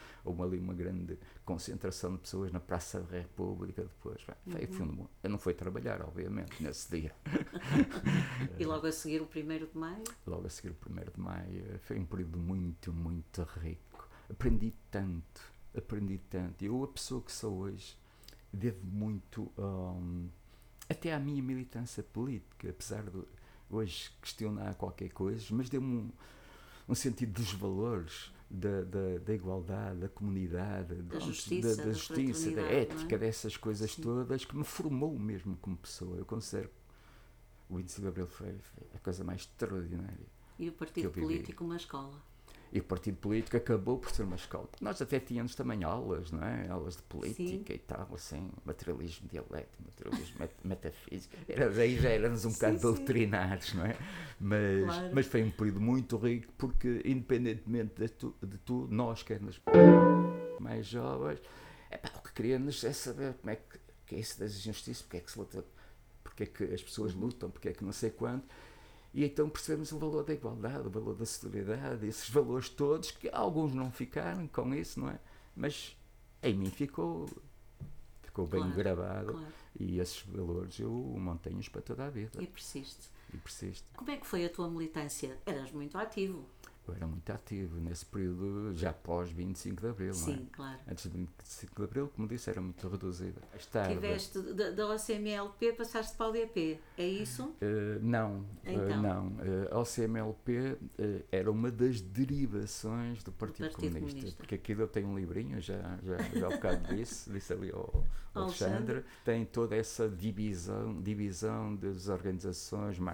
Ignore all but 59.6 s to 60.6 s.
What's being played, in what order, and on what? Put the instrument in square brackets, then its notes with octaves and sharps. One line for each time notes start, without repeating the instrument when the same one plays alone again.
[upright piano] A4
F3
D4
B4